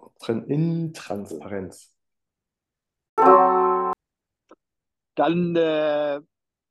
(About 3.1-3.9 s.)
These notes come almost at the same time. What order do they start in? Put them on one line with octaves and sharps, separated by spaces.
A4 C4 F#3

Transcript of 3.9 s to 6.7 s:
Dann äh,